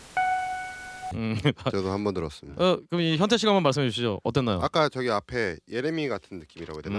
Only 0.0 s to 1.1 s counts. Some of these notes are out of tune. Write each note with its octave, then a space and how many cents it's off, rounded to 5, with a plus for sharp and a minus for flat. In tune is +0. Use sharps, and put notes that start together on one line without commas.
F#5 +5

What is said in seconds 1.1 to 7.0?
예. 음, 저도 한 번 들었습니다. 어, 그럼 이 현태 씨가 한번 말씀해 주시죠. 어땠나요? 아까 저기 앞에 예레미 같은 느낌이라고 해야 되나?